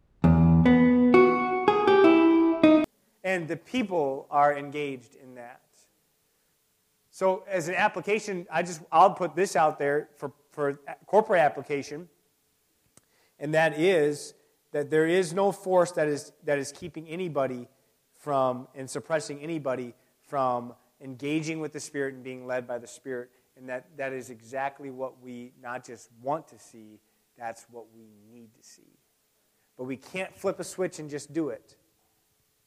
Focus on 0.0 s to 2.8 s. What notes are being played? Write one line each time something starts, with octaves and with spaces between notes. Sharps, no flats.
E2
B3
F#4
G#4
G4
E4
D#4